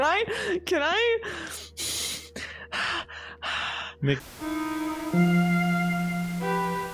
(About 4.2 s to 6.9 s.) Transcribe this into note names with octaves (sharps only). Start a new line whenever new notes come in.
D#4 E4
F3 F5
G4 B4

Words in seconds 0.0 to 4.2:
I? Can I? Make